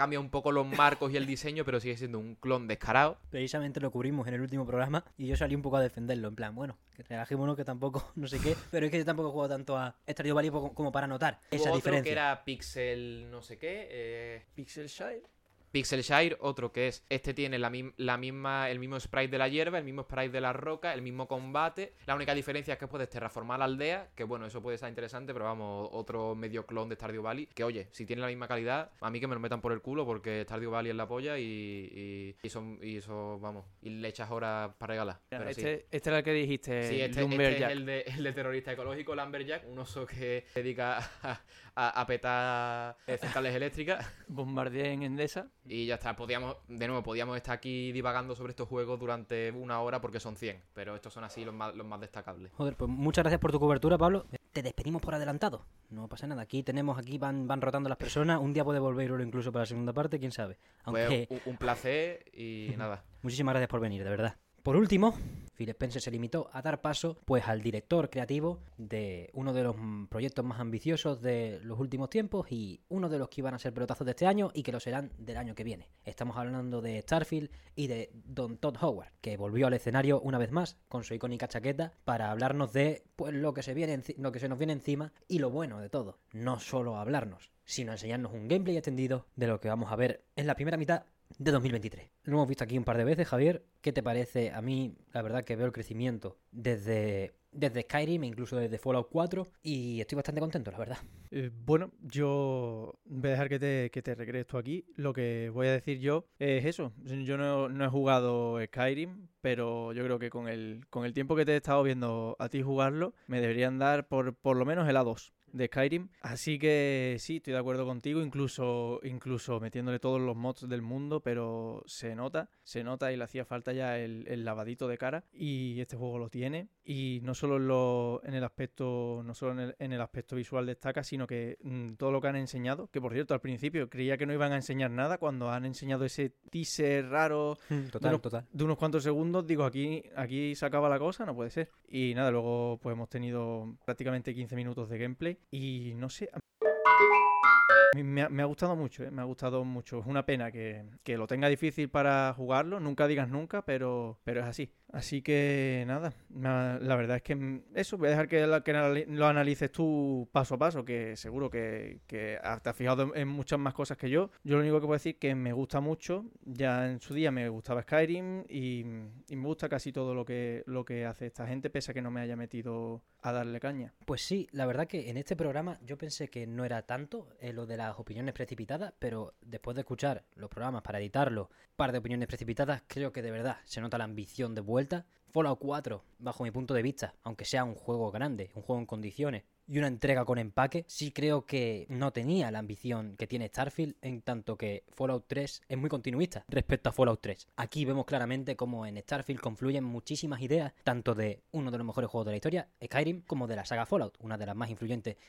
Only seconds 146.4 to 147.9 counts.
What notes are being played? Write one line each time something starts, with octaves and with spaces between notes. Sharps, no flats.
A4 D#5
B5 C#6 D#6 F#6 C7
G#4 C7
G#5 B5 D7 E7
D6 E6 F6 C7
C#5 E6 G6 A6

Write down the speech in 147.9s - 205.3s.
mí me ha, gustado mucho, ¿eh? me ha gustado mucho. Es una pena que, lo tenga difícil para jugarlo, nunca digas nunca, pero, pero es así. Así que nada, na- la verdad es que mm, eso, voy a dejar que, que lo analices tú paso a paso, que seguro que, te has fijado en, muchas más cosas que yo. Yo lo único que puedo decir que me gusta mucho, ya en su día me gustaba Skyrim y, y me gusta casi todo lo que, lo que hace esta gente, pese a que no me haya metido a darle caña. Pues sí, la verdad que en este programa yo pensé que no era tanto eh, lo de las opiniones precipitadas, pero después de escuchar los programas para editarlo, par de opiniones precipitadas, creo que de verdad se nota la ambición de vuelta. Fallout 4, bajo mi punto de vista, aunque sea un juego grande, un juego en condiciones y una entrega con empaque, sí creo que no tenía la ambición que tiene Starfield, en tanto que Fallout 3 es muy continuista respecto a Fallout 3. Aquí vemos claramente cómo en Starfield confluyen muchísimas ideas, tanto de uno de los mejores juegos de la historia, Skyrim, como de la saga Fallout, una de las más influyentes